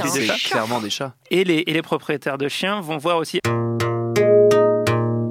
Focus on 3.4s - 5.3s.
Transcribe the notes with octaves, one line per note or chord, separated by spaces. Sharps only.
A#2
A#2
G#3
D#4
A#2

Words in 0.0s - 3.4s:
C'est clairement des chats. Et les, et les propriétaires de chiens vont voir aussi.